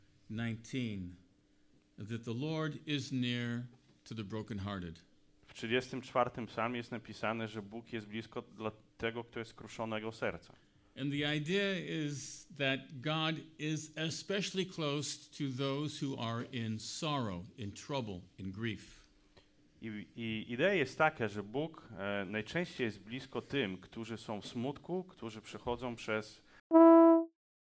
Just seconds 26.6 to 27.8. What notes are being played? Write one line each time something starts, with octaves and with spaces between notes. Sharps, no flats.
E4